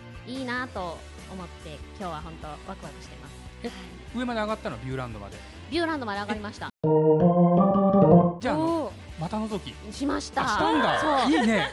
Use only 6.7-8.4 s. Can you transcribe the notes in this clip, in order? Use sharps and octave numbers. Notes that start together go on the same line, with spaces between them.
D#3
F3
G3
G3
G3
D#3
F3